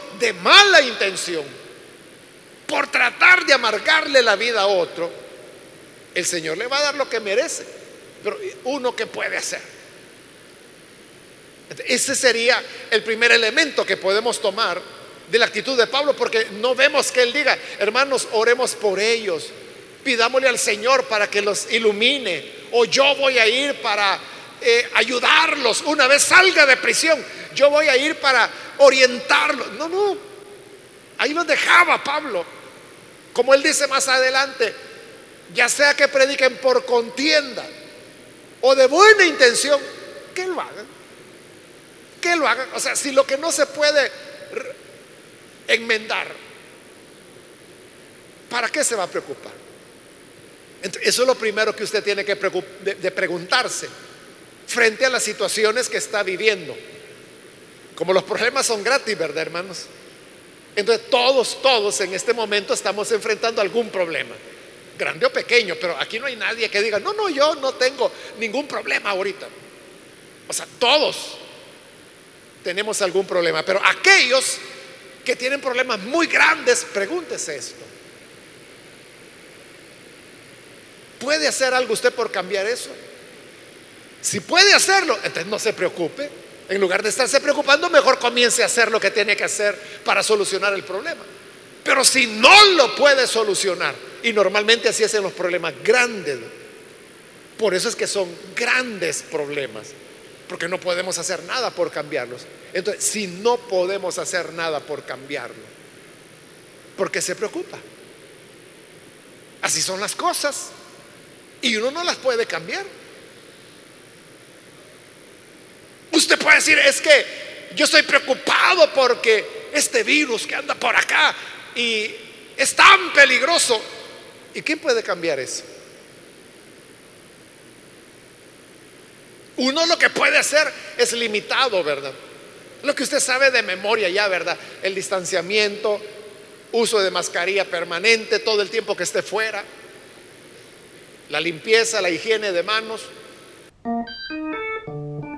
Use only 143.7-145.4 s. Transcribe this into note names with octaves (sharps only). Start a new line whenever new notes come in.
A#3
G6
D#4
A4
D3
D4